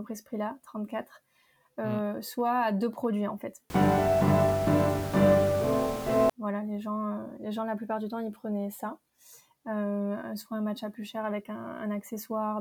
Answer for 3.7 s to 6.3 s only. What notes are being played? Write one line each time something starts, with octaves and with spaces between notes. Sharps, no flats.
G2 D3 G3 D4 F#5
E5
G2 D3 G3 D4 E5
G2 D3 G3 D4
G2 D3 G3 D4 D5
B2 A3 C4
B2 A3 C4 E5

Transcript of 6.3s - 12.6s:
Voilà, les gens, euh, les gens la plupart du temps ils prenaient ça, soit un match à plus cher avec un, un, accessoire.